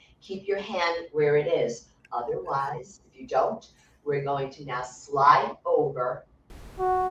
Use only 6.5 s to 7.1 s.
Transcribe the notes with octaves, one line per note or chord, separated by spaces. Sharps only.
F#4